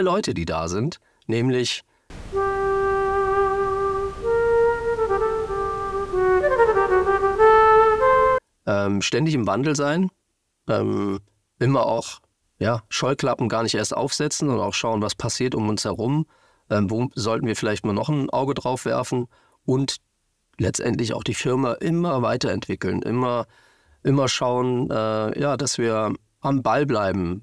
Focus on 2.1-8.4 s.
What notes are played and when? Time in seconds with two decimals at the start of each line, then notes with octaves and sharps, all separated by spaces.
2.33 G4
4.22 A#4
4.85 A#4
4.97 A4
5.08 G4
5.19 A4
5.48 G4
6.11 F#4
6.42 D5
6.49 C5
6.57 A#4
6.66 A4
6.74 G4
6.89 F#4
7.05 G4
7.21 G4
7.37 A4
8.00 C5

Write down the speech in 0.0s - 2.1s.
Leute, die da sind, nämlich